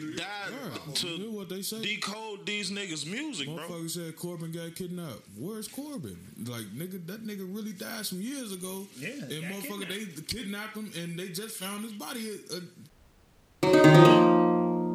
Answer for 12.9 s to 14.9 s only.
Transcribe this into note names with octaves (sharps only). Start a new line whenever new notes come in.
F#3
D#4
D#3
F3
A#3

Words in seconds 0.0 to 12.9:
die Yeah, to hear what they say. decode these niggas' music, bro. Motherfucker said Corbin got kidnapped. Where's Corbin? Like nigga, that nigga really died some years ago. Yeah, and got motherfucker, they kidnapped him, and they just found his body a, a